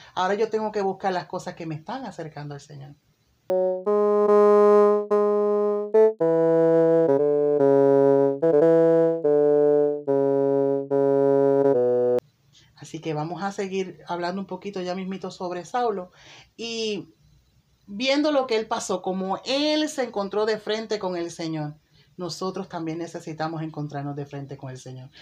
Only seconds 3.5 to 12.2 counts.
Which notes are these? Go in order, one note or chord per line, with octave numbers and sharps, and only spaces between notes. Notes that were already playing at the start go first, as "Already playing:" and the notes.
Already playing: F#3
G#3
G#3
G#3
A3
E3
C#3
D3
C#3
E3
D3
E3
D3
C#3
C#3
C#3
B2